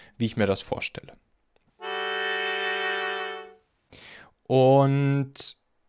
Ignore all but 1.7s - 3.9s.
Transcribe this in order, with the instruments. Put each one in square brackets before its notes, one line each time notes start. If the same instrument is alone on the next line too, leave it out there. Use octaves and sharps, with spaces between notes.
[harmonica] G3 F#4 A4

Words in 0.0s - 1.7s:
wie ich mir das vorstelle.